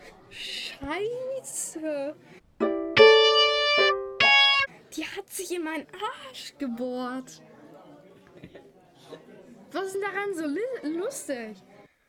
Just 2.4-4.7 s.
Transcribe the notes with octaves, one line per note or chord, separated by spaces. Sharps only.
E4 G4 D5
A4 C#5 D5
G4 C5 D#5
C#5 D#5 F5 G#5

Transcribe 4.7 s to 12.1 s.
Die hat sich in meinen Arsch gebohrt. Was ist denn daran so lustig?